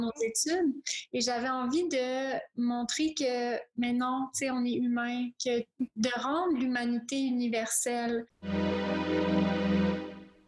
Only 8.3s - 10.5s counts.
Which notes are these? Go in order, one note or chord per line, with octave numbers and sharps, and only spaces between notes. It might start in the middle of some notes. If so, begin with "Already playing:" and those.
F2 G3 D#4 B4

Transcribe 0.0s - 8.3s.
nos études. Et j'avais envie de montrer que, mais non, tu sais, on est humain, que de rendre l'humanité universelle.